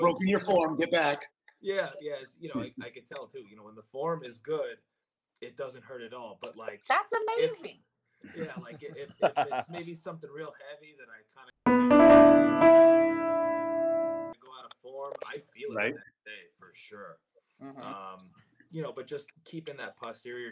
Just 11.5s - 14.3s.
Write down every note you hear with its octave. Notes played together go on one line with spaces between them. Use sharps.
B3
D4
E4
D4
E4